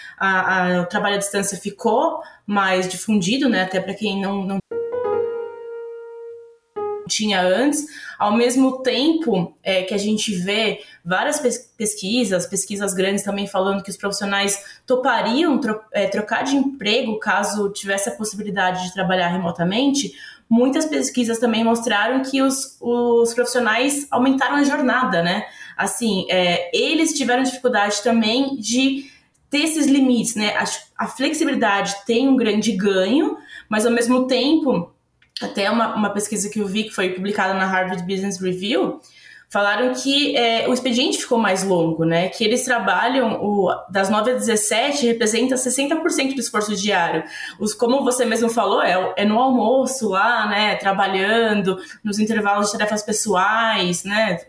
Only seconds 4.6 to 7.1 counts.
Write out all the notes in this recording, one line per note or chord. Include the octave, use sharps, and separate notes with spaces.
A#4
B4
G#4
A#4
G#4